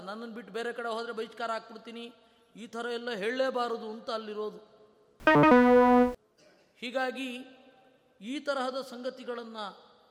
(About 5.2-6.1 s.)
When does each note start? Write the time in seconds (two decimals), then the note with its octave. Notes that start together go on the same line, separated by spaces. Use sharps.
5.27 D#4
5.35 D3
5.43 D#4
5.51 B3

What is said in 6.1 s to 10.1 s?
ಹೀಗಾಗಿ ಈ ತರಹದ ಸಂಗತಿಗಳನ್ನು